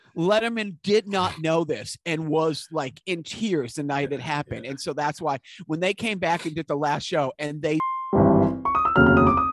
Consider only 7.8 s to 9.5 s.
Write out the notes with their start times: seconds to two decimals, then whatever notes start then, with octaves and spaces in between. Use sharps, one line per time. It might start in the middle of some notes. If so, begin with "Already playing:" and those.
Already playing: C6
8.13 G#1 G2 E3 G3
8.65 C#6
8.75 D#6
8.85 E6
8.96 F1 D#2 C#3 F#3 F6
9.06 F6
9.17 D#6
9.27 D6
9.37 D#6